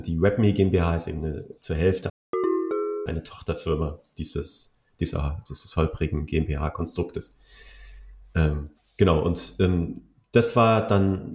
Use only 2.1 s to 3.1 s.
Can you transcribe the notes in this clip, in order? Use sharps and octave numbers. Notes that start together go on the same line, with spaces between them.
F#4
E4
G#4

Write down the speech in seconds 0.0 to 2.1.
die WebMe GmbH ist eben eine, zur Hälfte